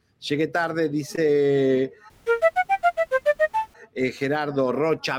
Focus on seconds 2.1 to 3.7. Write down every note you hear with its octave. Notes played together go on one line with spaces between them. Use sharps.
A#4
E5
F#5
G5
F5
E5
C5
D5
D#5
A5